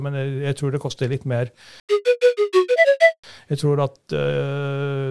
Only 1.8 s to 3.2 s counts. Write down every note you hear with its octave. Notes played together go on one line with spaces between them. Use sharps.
G#4
B4
B4
G#4
F#4
B4
E5
C#5
E5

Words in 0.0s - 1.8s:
men jeg, jeg tror det koster litt mer.